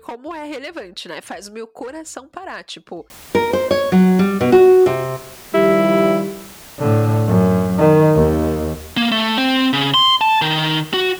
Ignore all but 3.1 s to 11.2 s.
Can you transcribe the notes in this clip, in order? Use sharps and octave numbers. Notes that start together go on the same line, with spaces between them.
A#4
C5
C#5
F#3
G3
B2
F#4
C3
D#3 F3 G3 E4 G4
A2 D3
F#2
D#3
D#2
A#3
A3
C4
C#3
C6
A5
D#3
F#4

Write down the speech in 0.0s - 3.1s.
como é relevante, né? Faz o meu coração parar. Tipo,